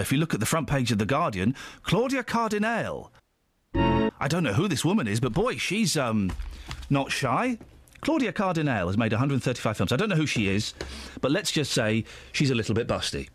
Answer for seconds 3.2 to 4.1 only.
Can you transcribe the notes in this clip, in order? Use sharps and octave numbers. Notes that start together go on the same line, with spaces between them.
F#1 F2 C3 A3 C#4 E4 F4 A#5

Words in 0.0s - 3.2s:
If you look at the front page of The Guardian, Claudia Cardinale.